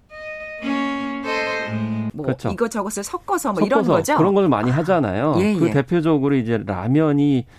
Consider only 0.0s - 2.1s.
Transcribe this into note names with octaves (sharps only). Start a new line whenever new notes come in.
D#5
A#3 C#4
A4 C5 D#5
A2 G#3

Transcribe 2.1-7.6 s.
뭐 그렇죠. 이것저것을 섞어서 뭐 섞어서 이런 거죠. 그런 걸 많이 하잖아요. 아, 예, 그 예. 대표적으로 이제 라면이